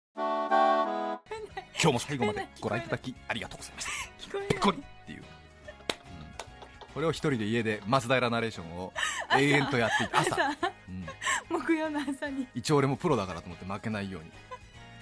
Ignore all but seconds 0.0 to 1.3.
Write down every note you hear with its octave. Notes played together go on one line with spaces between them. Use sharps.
A3 D4 F#4
A3 D4 F#4 G5
G#3 B3 E4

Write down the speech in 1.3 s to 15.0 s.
今日も最後までご覧いただきありがとうございました。聞こっていう、うん。これを一人で家で松平ナレーションを永遠とやっていて朝、うん。木曜の朝に。一応俺もプロだからと思って負けないように